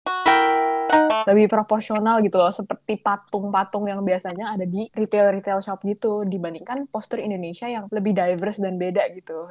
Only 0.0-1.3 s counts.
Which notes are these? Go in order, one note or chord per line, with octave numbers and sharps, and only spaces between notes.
F#4
E4 A#4 G5
D#4 F#5
A3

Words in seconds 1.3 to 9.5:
lebih proporsional gitu loh. Seperti patung-patung yang biasanya ada di retail-retail shop gitu. Dibandingkan postur Indonesia yang lebih diverse dan beda gitu.